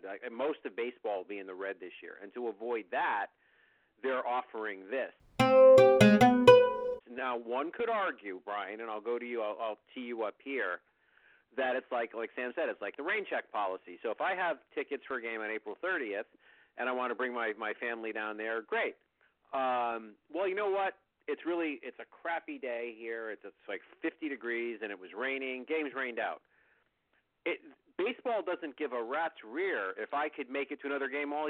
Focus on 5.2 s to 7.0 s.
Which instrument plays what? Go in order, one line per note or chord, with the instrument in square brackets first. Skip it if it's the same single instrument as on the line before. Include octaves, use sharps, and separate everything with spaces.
[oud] C4
G4
G#3
B3
B4